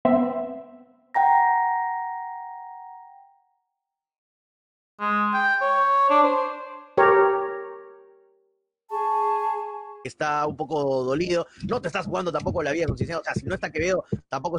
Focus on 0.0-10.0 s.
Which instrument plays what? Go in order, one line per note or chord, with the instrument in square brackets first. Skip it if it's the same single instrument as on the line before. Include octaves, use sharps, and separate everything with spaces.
[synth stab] B3 C4 E5
[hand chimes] F#5 G5 A#5 A#6
[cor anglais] G#3
G5
C#5
D4
C5
[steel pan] G4 A#4 C#5
[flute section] G#4 A5 C#6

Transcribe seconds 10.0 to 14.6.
está un poco dolido? No te estás jugando tampoco la vida con O sea, si no está Quevedo, tampoco